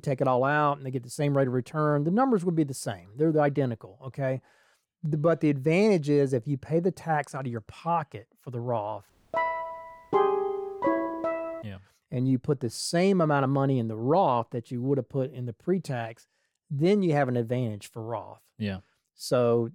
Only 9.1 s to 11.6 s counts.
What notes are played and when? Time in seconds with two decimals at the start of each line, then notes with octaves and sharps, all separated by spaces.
9.34 E5 B5
10.13 G4 G#4 C6
10.82 E4 C#5 B5
11.24 E5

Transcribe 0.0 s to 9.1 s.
take it all out and they get the same rate of return. The numbers would be the same. They're identical okay? But the advantage is if you pay the tax out of your pocket for the Roth